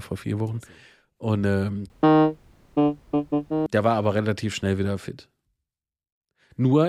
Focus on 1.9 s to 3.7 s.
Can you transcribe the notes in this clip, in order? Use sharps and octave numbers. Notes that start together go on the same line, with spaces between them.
D#3
D3
D3
D3
D#3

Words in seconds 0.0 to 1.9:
vor vier Wochen. Und ähm,